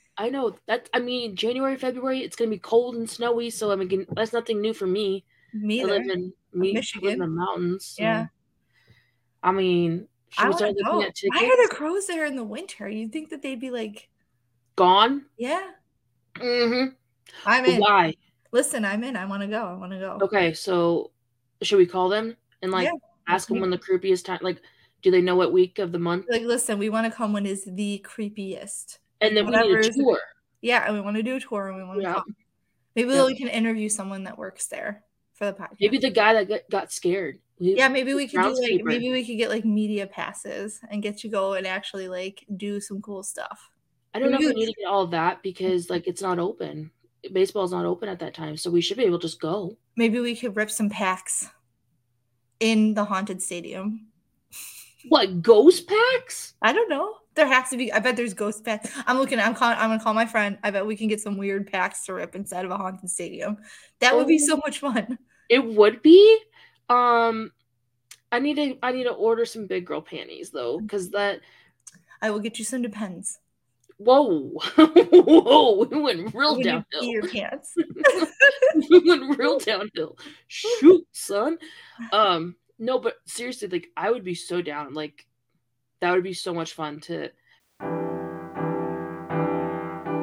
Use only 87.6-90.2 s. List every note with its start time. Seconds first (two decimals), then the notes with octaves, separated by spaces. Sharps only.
87.80 F2 E3 G3 D4
88.55 F2 E3 G3 D4
89.30 F2 E3 G3 D4
90.05 E3 G3 D4